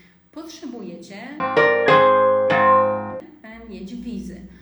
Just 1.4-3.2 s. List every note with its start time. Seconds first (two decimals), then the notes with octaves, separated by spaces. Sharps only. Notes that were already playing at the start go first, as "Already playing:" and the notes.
Already playing: G#2 F3 C4
1.57 A#4 D5
1.88 G#2 F3 C4 G#4 C5
2.50 G#2 F3 C4